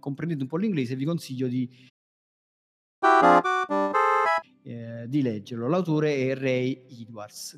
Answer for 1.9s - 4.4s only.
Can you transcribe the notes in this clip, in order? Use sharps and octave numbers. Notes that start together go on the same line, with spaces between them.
E4 F#4 G4 G5
F3 C4 D4 F4 G#4
F#4 D6
G3 D4
G#4 A4 C5
E5 G#5 B5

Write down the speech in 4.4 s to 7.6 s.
eh, di leggerlo. L'autore è Ray Edwards.